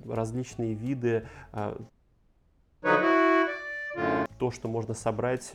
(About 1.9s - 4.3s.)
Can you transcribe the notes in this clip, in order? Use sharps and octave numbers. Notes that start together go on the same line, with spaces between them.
D3 F3 F#3 D#4 B4 C#5
E4 F#4
D5
F#2 A2 D3 F4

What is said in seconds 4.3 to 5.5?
то, что можно собрать